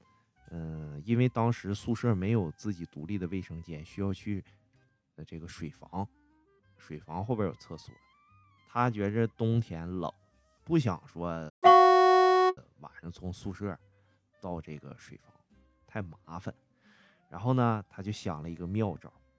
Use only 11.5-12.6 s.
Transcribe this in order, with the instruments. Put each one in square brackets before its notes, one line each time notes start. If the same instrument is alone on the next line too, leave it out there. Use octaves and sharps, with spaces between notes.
[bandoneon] F#4 [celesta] F5 F#5 C#6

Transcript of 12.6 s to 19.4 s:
晚上从宿舍到这个水房太麻烦，然后呢，他就想了一个妙招，